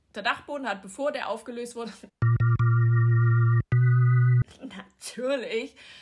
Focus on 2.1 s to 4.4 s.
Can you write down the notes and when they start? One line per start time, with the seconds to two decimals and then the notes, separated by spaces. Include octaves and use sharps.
2.22 A#2
2.40 A#2
2.59 A#2
3.72 B2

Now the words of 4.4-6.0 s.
natürlich